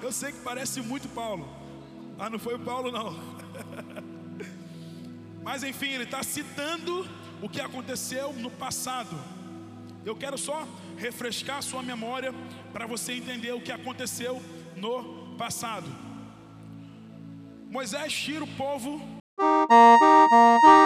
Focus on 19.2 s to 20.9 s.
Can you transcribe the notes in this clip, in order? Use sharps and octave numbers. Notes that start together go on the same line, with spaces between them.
D#4 G4
A#3 A#5
D#4 G4
A#3
D#4 G4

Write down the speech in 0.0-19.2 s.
Eu sei que parece muito Paulo. Ah, não foi o Paulo, não. Mas enfim, ele está citando o que aconteceu no passado. Eu quero só refrescar a sua memória para você entender o que aconteceu no passado. Moisés tira o povo